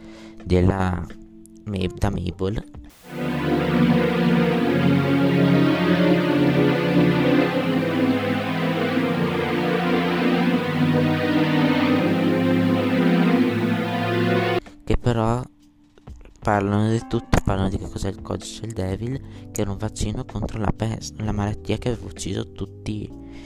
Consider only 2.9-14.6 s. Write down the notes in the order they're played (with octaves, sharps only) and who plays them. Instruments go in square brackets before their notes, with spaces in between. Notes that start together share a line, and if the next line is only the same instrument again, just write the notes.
[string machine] D#2 D3 F3 B3
A#3
B3
B3
F#2 C#3 F3 C#4
D#4
D4
E2 C#3 F3 D4
B3
B3
C4
G#2 E3 C4
B3
B3
A#3
F2 D3 F3
B3
C4
B3
G2 D#3 B3
D#4
D4
C4
G#2 F3
B3
A#3
A2 F3 B3
F4
F#4